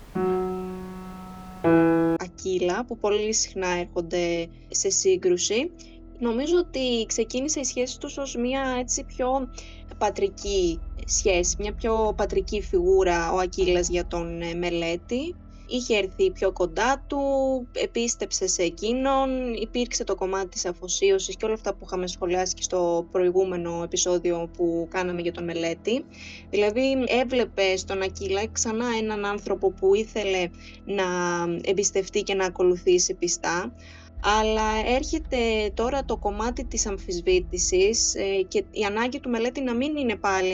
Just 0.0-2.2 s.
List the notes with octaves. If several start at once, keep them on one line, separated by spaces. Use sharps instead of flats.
F#3
E3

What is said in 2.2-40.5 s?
Ακύλα, που πολύ συχνά έρχονται σε σύγκρουση. Νομίζω ότι ξεκίνησε η σχέση τους ως μια έτσι πιο πατρική σχέση, μια πιο πατρική φιγούρα ο Ακύλας για τον ε, μελέτη είχε έρθει πιο κοντά του, επίστεψε σε εκείνον, υπήρξε το κομμάτι της αφοσίωσης και όλα αυτά που είχαμε σχολιάσει και στο προηγούμενο επεισόδιο που κάναμε για τον μελέτη. Δηλαδή έβλεπε στον Ακύλα ξανά έναν άνθρωπο που ήθελε να εμπιστευτεί και να ακολουθήσει πιστά, αλλά έρχεται τώρα το κομμάτι της αμφισβήτησης ε, και η ανάγκη του μελέτη να μην είναι πάλι